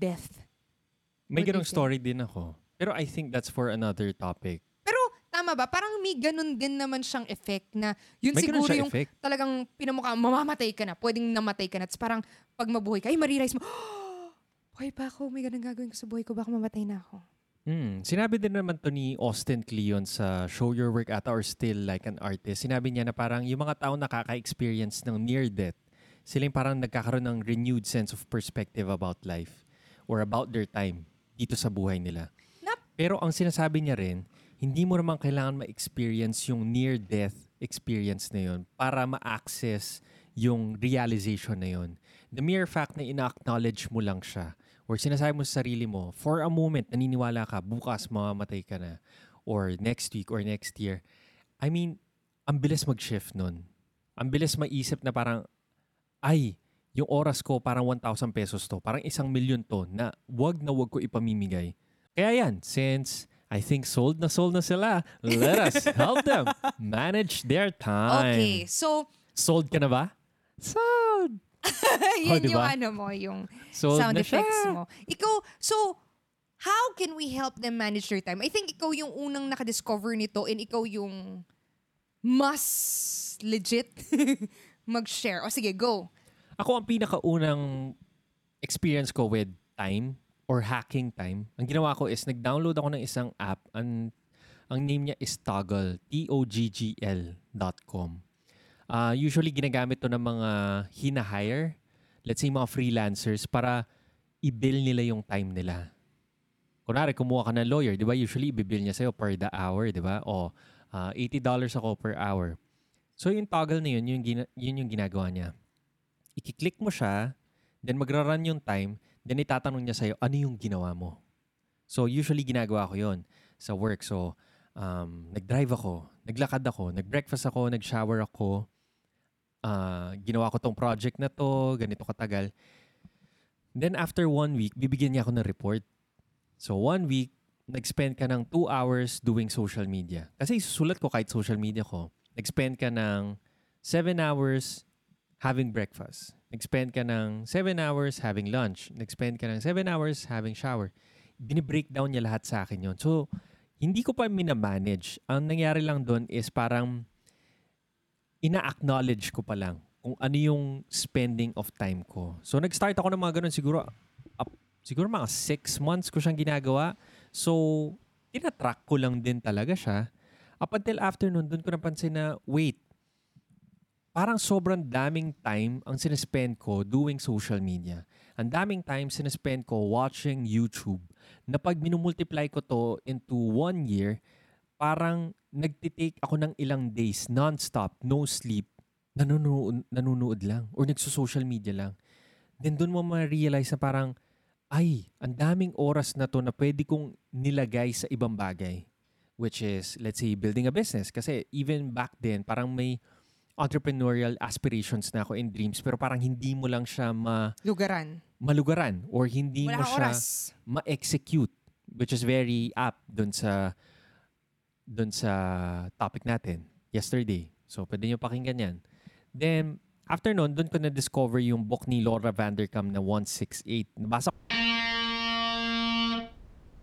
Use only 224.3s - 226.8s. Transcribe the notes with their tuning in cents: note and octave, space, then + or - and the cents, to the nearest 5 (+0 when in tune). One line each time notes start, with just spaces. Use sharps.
A#3 -20